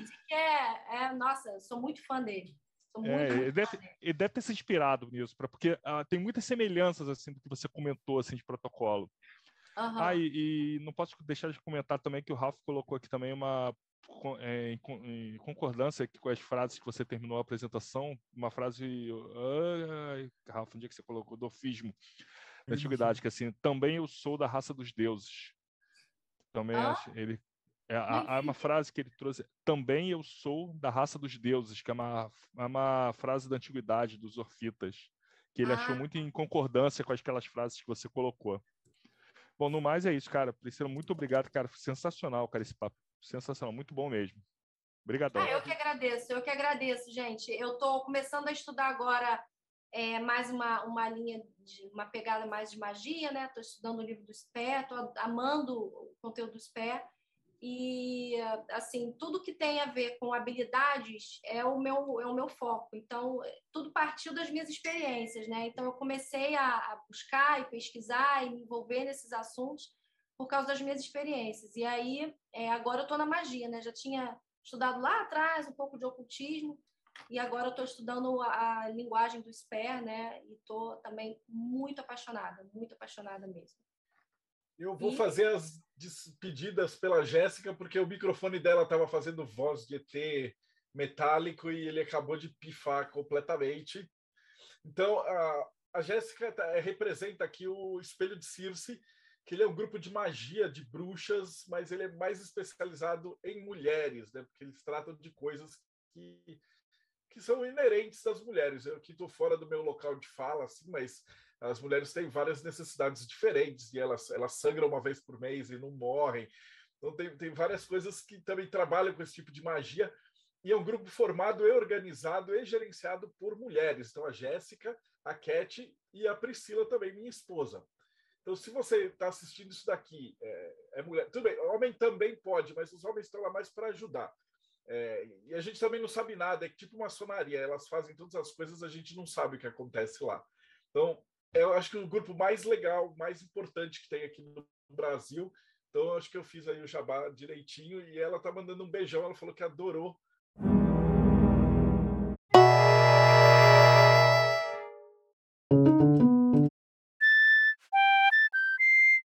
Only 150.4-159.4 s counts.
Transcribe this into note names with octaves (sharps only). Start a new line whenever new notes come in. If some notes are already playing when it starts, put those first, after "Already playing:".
B1 E2 D#3 G3 G#3
B2 F#4 G#4 A#4 D5 E5
C#3
D#4
D3
B3
D3
A6
G5
A6
G6
C7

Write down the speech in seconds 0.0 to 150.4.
Dick é, é, nossa, sou muito fã dele. É, ele, deve, ele, deve, ter se inspirado nisso, pra, porque uh, tem muitas semelhanças assim do que você comentou assim de protocolo. Uhum. Ah, e, e, não posso deixar de comentar também que o Ralph colocou aqui também uma é, em, concordância com as frases que você terminou a apresentação, uma frase, ai, Rafa, onde é que você colocou? Dofismo da antiguidade, que assim, também eu sou da raça dos deuses. Também ah? ele é, há, uma frase que ele trouxe, também eu sou da raça dos deuses, que é uma, é uma frase da antiguidade, dos orfitas, que ele ah. achou muito em concordância com aquelas frases que você colocou. Bom, no mais é isso, cara. Priscila, muito obrigado, cara. Sensacional, cara, esse papo. Sensacional, muito bom mesmo. Obrigadão. Ah, eu que agradeço, eu que agradeço, gente. Eu estou começando a estudar agora é, mais uma, uma linha, de uma pegada mais de magia, né? Estou estudando o livro do Spé, estou amando o conteúdo do Spé. E, assim, tudo que tem a ver com habilidades é o meu, é o meu foco. Então, tudo partiu das minhas experiências, né? Então, eu comecei a, a buscar e pesquisar e me envolver nesses assuntos por causa das minhas experiências. E aí, é, agora eu estou na magia, né? Já tinha estudado lá atrás um pouco de ocultismo, e agora eu estou estudando a, a, linguagem do SPER, né? E estou também muito apaixonada, muito apaixonada mesmo. Eu vou e... fazer as despedidas pela Jéssica, porque o microfone dela estava fazendo voz de ET metálico e ele acabou de pifar completamente. Então, a, a Jéssica tá, representa aqui o Espelho de Circe, que ele é um grupo de magia de bruxas, mas ele é mais especializado em mulheres, né? Porque eles tratam de coisas que que são inerentes às mulheres. Eu aqui estou fora do meu local de fala, assim, mas as mulheres têm várias necessidades diferentes e elas, elas sangram uma vez por mês e não morrem. Então, tem, tem várias coisas que também trabalham com esse tipo de magia. E é um grupo formado e organizado e gerenciado por mulheres. Então, a Jéssica, a Cat e a Priscila também, minha esposa. Então, se você está assistindo isso daqui, é, é, mulher. Tudo bem, homem também pode, mas os homens estão lá mais para ajudar. É, e a gente também não sabe nada, é tipo maçonaria, elas fazem todas as coisas, a gente não sabe o que acontece lá. Então, eu acho que o grupo mais legal, mais importante que tem aqui no Brasil. Então, acho que eu fiz aí o jabá direitinho e ela está mandando um beijão, ela falou que adorou